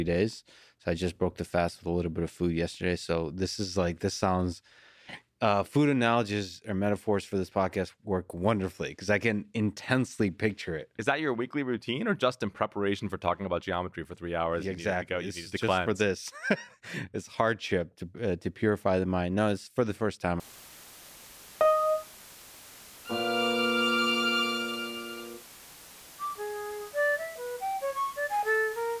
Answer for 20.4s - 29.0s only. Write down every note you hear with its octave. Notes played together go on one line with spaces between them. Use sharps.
D#5
A#2 B4 D6 F6
D6
G#4
D5
E5
B4
G5
C#5
C#6
D5
G#5
A4
A#4